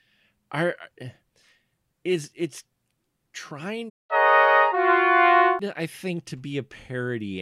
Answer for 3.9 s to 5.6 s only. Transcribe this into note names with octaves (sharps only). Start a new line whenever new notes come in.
G#4 A#4 C#5 D#5 F#5 A#5
F4 F#4